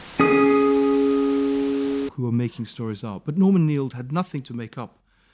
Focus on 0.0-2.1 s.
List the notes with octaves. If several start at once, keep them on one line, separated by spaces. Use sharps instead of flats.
C#4 G#4 D#6